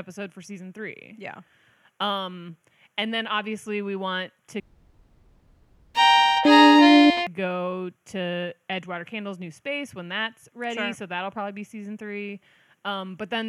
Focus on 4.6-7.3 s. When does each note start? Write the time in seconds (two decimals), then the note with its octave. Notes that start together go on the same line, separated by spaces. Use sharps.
5.96 G5 A#5
6.45 D4 G#4 A#5
6.80 F4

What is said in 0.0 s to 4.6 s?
episode for season three. Yeah. Um, and then obviously we want to